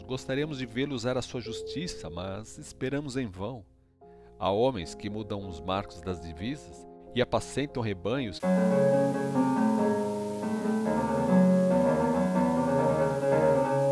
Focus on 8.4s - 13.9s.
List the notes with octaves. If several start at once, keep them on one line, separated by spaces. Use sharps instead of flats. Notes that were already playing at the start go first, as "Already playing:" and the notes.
F#2 F#3
A2 A3
C#3 C#4
C#3 C#4
C#3 C#4
C3 C4
A2 A3
G#2 G#3
A2 A3
G#3
A2 A3
D#2 D#3
C3
C#3
E2 E3
F#2 F#3
E2 E3
D#2 D#3
E2 E3
F#2 F#3
E2 E3
C3
C#3
D#2 D#3
D#3
C#3
C#3
C#3
D#2 D#3
C#3
C3
C#3